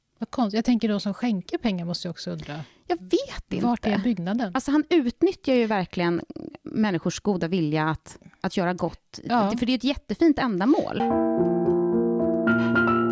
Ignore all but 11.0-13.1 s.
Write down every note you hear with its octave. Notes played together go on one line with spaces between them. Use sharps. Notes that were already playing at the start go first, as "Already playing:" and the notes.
Already playing: A#3 G5
E4
F3
F3
A#3
E4
A#2 F6
F4 F6
E6